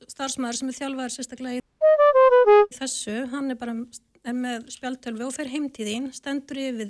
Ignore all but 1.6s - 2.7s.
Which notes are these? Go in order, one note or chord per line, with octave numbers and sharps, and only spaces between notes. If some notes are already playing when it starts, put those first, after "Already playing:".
D#5
D5
C5
B4
G#4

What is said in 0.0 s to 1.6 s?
starfsmæður sem er þjálfaður sérstaklega